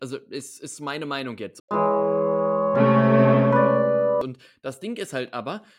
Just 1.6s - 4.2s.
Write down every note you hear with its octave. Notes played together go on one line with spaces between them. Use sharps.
E3 G#3 C#5
C3 A3 C#4
B4 D5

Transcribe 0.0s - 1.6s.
Also ist, ist meine Meinung jetzt.